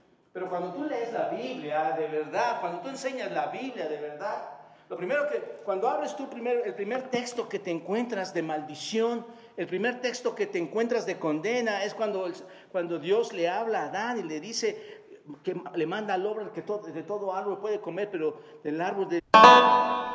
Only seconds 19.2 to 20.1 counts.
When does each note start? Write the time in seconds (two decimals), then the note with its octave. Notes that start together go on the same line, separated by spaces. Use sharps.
19.34 A3
19.44 B3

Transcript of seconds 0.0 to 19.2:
Pero cuando tú lees la Biblia de verdad, cuando tú enseñas la Biblia de verdad, lo primero que, cuando abres tú primero, el primer texto que te encuentras de maldición, el primer texto que te encuentras de condena, es cuando, cuando Dios le habla a Adán y le dice que le manda al hombre que de todo árbol puede comer, pero del árbol de